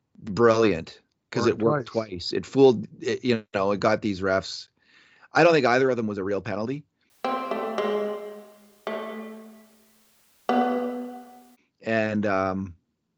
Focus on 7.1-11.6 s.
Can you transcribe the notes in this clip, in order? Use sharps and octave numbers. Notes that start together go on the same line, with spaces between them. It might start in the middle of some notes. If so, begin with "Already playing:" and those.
C4
A3
G#3
A3
B3